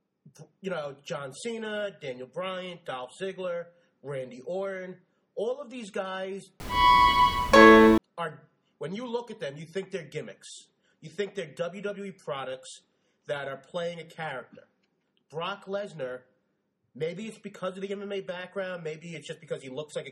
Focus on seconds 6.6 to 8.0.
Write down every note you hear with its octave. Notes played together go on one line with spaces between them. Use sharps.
B5 C#6
A3 E4 C#5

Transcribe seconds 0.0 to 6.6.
You know, John Cena, Daniel Bryan, Dolph Ziggler, Randy Orton, all of these guys